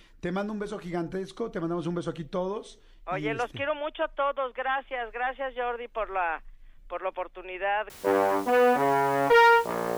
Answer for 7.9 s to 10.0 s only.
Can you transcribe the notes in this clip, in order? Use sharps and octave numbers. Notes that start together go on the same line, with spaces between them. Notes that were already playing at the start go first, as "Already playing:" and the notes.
G2
B3
C#3
A#4
A#1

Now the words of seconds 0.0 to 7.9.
Te mando un beso gigantesco. Te mandamos un beso aquí todos. Oye, los este, quiero mucho a todos. Gracias, gracias Jordi por la por la oportunidad.